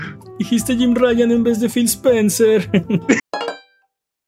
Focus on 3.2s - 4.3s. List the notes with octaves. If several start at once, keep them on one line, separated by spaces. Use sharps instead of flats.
G#5
A#4
G5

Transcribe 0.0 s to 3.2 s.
Dijiste Jim Ryan en vez de Phil Spencer.